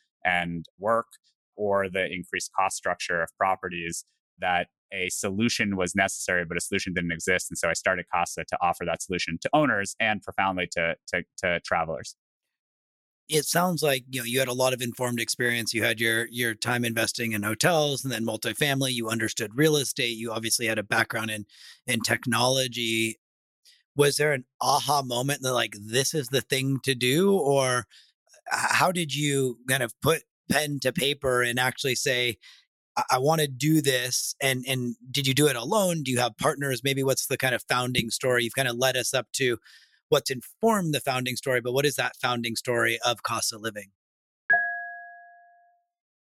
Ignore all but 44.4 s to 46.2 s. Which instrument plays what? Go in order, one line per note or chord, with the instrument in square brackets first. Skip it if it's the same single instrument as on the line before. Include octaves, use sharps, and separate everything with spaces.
[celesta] F5 G#6